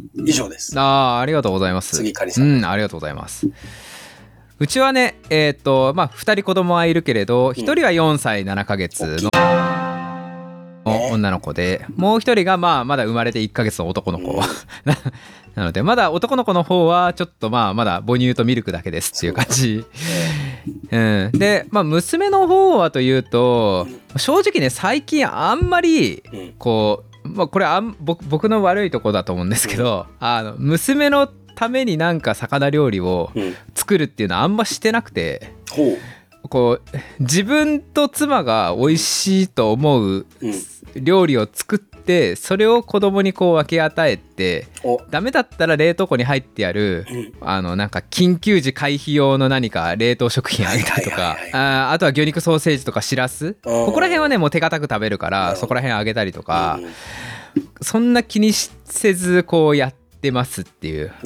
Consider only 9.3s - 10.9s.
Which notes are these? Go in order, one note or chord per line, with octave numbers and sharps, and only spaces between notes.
F3 C4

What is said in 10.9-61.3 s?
の女の子で、もう1人がまあまだ生まれて1ヶ月の男の子、うん。ななのでまだ男の子の方はちょっとまあまだ母乳とミルクだけですっていう感じうん、で、まあ、娘の方はというと正直ね最近あんまりうん。こう、まあ、これあん僕僕の悪いとこだと思うんですけどあの娘のためになんか魚料理をうん。作るっていうのはあんましてなくて。こう自分と妻が美味しいと思ううん。料理を作ってそれを子供にこう分け与えてお。ダメだったら冷凍庫に入ってあるうん。あのなんか緊急時回避用の何か冷凍食品あげたりとかはいはいはいあーあとは魚肉ソーセージとかしらす。うんここら辺はねもう手堅く食べるからそこら辺あげたりとかうんそんな気にせずこうやってますっていう。